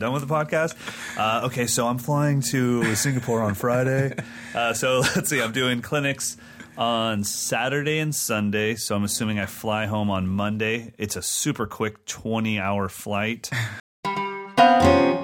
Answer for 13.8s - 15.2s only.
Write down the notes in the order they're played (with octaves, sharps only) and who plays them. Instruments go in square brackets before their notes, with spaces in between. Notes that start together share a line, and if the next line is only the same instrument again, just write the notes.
[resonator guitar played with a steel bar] G3
G3
B3 C4 F5
[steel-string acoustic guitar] C3 F3 C#4